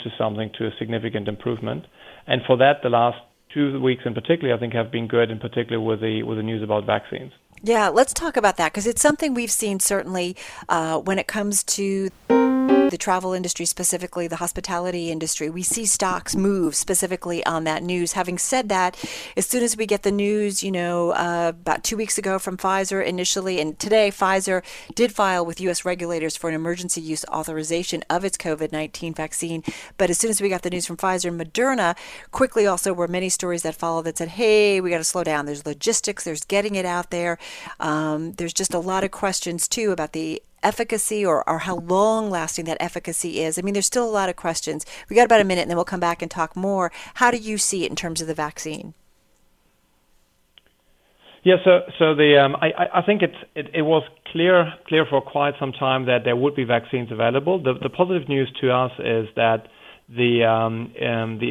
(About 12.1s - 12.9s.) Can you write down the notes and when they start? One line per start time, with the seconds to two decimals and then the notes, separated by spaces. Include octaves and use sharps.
12.30 C4 A#4
12.69 C#4 G4